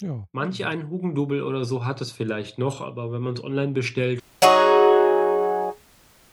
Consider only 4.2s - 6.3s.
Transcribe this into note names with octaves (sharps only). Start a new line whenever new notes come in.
F#3 D#4 F#4 G#4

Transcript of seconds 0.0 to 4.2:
ja. Manch ein Hugendubel oder so hat es vielleicht noch, aber wenn man es online bestellt,